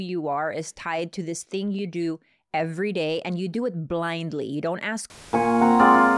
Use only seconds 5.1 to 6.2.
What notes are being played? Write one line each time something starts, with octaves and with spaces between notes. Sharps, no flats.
A#2 G#5 C#6
C4 F#5 A#5
G#3 C4 F4 D5
F4